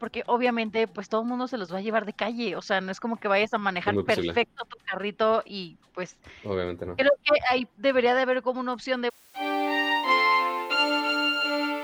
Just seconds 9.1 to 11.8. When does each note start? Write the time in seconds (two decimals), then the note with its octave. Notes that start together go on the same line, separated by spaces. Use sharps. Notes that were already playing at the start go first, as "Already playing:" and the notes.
9.38 D4 G4 G5
9.71 A#5
10.04 C4 F4 A4 C6
10.71 D4 A4 F6
11.04 F6
11.37 D4 A4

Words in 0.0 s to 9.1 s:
porque obviamente pues todo el mundo se los va a llevar de calle, o sea, no es como que vayas a manejar perfecto tu carrito y pues Obviamente no. creo que ahí debería de haber como una opción de,